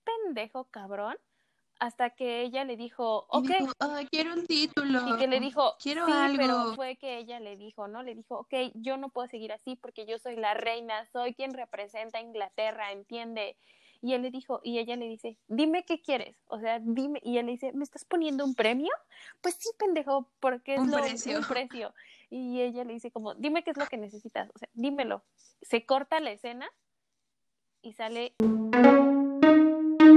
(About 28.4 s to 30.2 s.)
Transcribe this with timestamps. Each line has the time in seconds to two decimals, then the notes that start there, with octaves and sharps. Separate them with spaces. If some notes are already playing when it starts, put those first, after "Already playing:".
Already playing: A3
28.73 B3
28.84 C#4
29.42 D#4
30.00 D#4